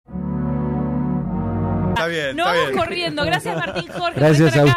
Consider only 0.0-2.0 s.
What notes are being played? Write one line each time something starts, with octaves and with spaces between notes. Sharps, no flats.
D2 D3 F#3 B3
A1 G2 D#3 F#3 A#3